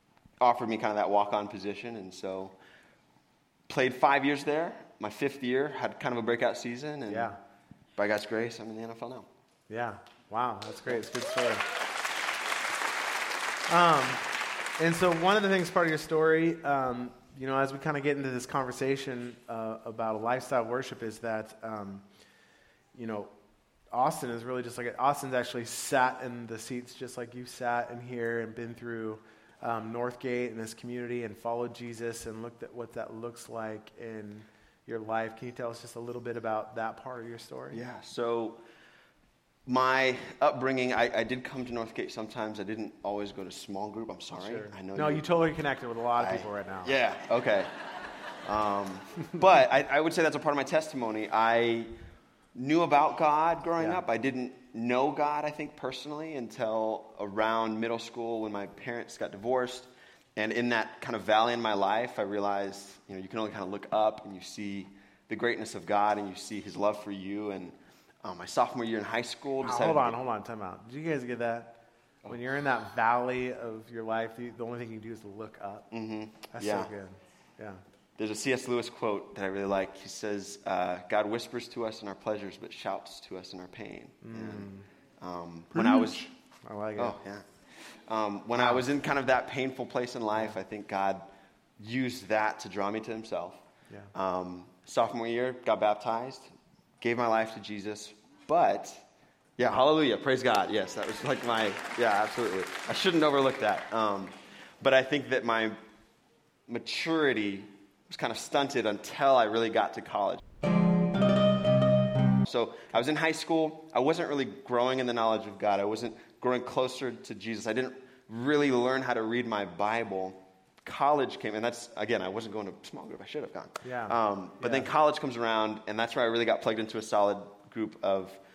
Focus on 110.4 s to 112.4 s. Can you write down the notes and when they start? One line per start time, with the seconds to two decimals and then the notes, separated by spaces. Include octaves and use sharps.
110.63 D3 F3 G#3 D5
111.14 C3 G3 F5
111.22 D#5
111.29 D5
111.36 D#5
111.64 C3 G3 D#5
111.82 D#5
112.15 C3 G3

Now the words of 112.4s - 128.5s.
So I was in high school. I wasn't really growing in the knowledge of God. I wasn't growing closer to Jesus. I didn't really learn how to read my Bible. College came, and that's again, I wasn't going to small group. I should have gone. Yeah. Um, but Yeah. then college comes around, and that's where I really got plugged into a solid group of